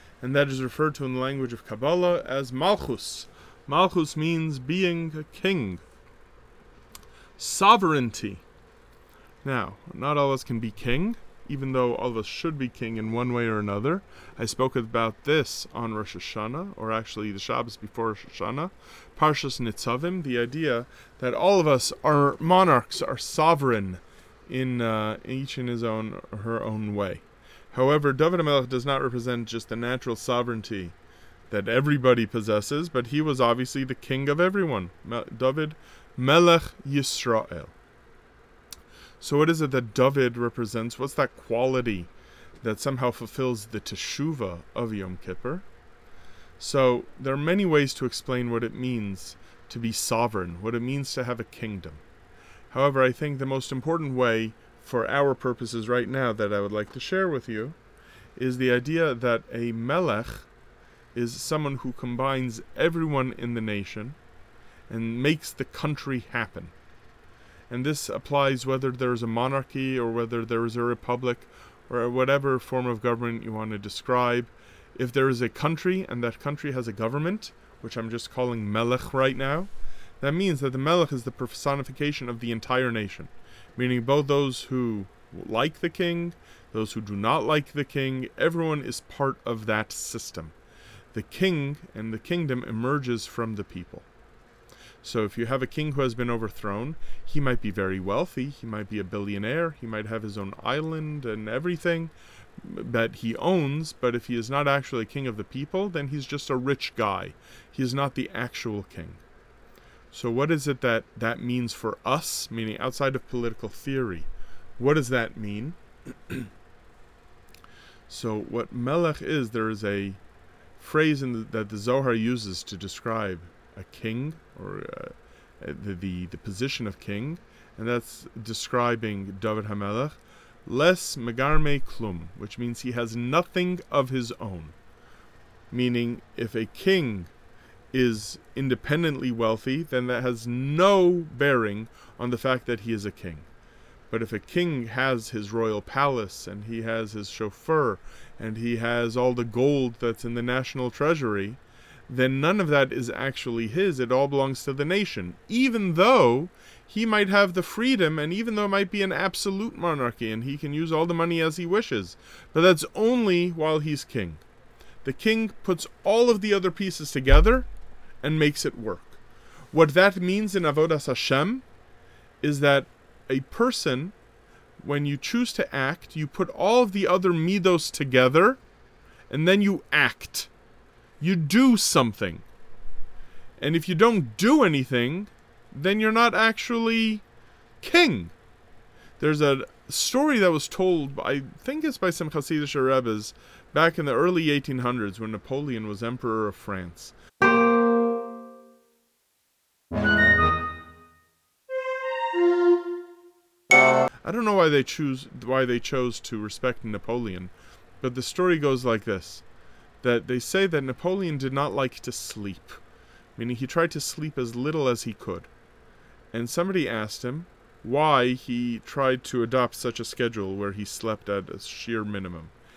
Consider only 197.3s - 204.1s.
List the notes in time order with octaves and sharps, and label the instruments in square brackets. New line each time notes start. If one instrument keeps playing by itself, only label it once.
[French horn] A#3 [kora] G4 C5
[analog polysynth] E2 A2 G#3
[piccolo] F#6
A#6
[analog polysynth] E2 D#3 [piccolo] D#6
[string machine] C5
A#5
F4
[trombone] C3 [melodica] A3 A4 [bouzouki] F#4 C5 D5 [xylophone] C#7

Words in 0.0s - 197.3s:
and that is referred to in the language of Kabbalah as Malchus. Malchus means being a king, sovereignty. Now, not all of us can be king, even though all of us should be king in one way or another. I spoke about this on Rosh Hashanah, or actually the Shabbos before Rosh Hashanah, Parshas Nitzavim, the idea that all of us are monarchs, are sovereign in uh, each in his own her own way. However, David Melech does not represent just the natural sovereignty that everybody possesses, but he was obviously the king of everyone. David Melech Yisrael. So, what is it that David represents? What's that quality that somehow fulfills the teshuva of Yom Kippur? So, there are many ways to explain what it means to be sovereign, what it means to have a kingdom. However, I think the most important way for our purposes right now that I would like to share with you is the idea that a melech is someone who combines everyone in the nation and makes the country happen and this applies whether there's a monarchy or whether there is a republic or whatever form of government you want to describe. If there is a country and that country has a government, which I'm just calling Melech right now, that means that the Melech is the personification of the entire nation, meaning both those who like the king, those who do not like the king, everyone is part of that system. The king and the kingdom emerges from the people. So if you have a king who has been overthrown, he might be very wealthy, he might be a billionaire, he might have his own island and everything that he owns, but if he is not actually king of the people, then he's just a rich guy. He is not the actual king. So what is it that that means for us, meaning outside of political theory? What does that mean? so what melech is, there is a phrase the, that the Zohar uses to describe a king or uh, the, the, the position of king, and that's describing David Hamelech. Les megarme klum, which means he has nothing of his own. Meaning, if a king is independently wealthy, then that has no bearing on the fact that he is a king. But if a king has his royal palace and he has his chauffeur and he has all the gold that's in the national treasury, then none of that is actually his. It all belongs to the nation. Even though he might have the freedom, and even though it might be an absolute monarchy and he can use all the money as he wishes. But that's only while he's king. The king puts all of the other pieces together and makes it work. What that means in Avodas Hashem is that a person, when you choose to act, you put all of the other midos together and then you act you do something. And if you don't do anything, then you're not actually king. There's a story that was told, I think it's by some Hasidic Rebbe's, back in the early 1800s when Napoleon was emperor of France.